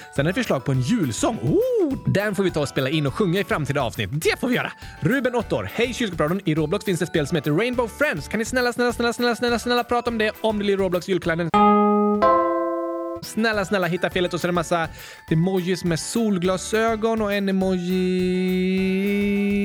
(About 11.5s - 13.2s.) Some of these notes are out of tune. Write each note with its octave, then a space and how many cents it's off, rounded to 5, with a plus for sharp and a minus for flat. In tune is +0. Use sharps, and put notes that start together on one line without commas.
G#3 +0 G#4 +0
E4 +45 C5 +0 E5 +0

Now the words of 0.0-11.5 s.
Sen är det förslag på en julsång. Oh, den får vi ta och spela in och sjunga i framtida avsnitt. Det får vi göra! Ruben, 8 år. Hej kylskåpsradion! I Roblox finns det ett spel som heter Rainbow Friends. Kan ni snälla, snälla, snälla, snälla, snälla, snälla prata om det om det blir Roblox julkalendern?